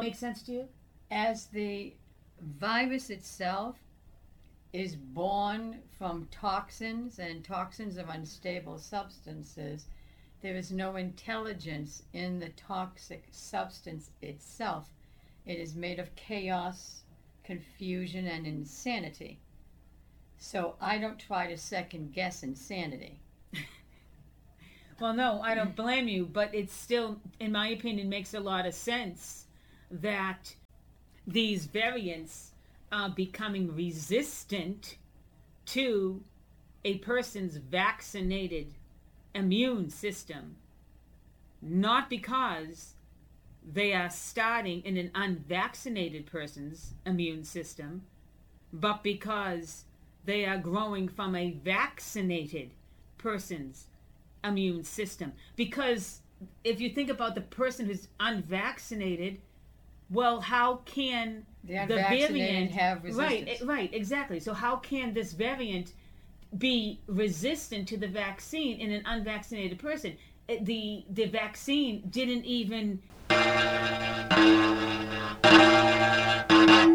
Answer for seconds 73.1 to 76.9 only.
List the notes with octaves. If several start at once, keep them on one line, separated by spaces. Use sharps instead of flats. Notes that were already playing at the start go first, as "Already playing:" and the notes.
A2
F#2
G#2
A2
G#2
A2
G#2
G#2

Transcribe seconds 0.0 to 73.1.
make sense to you? As the virus itself is born from toxins and toxins of unstable substances, there is no intelligence in the toxic substance itself. It is made of chaos, confusion, and insanity. So I don't try to second guess insanity. Well, no, I don't blame you, but it still, in my opinion, makes a lot of sense that these variants are becoming resistant to a person's vaccinated immune system, not because they are starting in an unvaccinated person's immune system, but because they are growing from a vaccinated person's immune system. Because if you think about the person who's unvaccinated, well, how can The unvaccinated variant have right, resistance. eh, right, exactly. So how can this variant be resistant to the vaccine in an unvaccinated person? Eh, The the vaccine didn't even